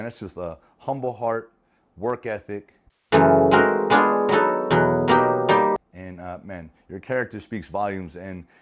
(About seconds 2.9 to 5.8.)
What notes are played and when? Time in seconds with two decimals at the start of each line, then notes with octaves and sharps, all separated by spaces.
3.12 F#2 C#3 E3 A3
3.51 G#3 C4 D#4 F#4 A#4
3.90 G#3 B3 D4 F4 G#4
4.29 F#3 B3 D#4 F#4 A4
4.70 E2 B2 F#3
5.08 B2 F#3 A#3 D#4 G4
5.49 G3 A#3 D#4 G4